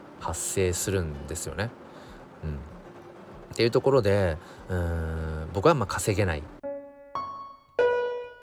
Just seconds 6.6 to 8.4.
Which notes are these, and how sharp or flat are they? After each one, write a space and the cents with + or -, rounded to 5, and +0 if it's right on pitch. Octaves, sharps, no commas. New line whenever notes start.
C#4 +30
C#6 -10
B4 -25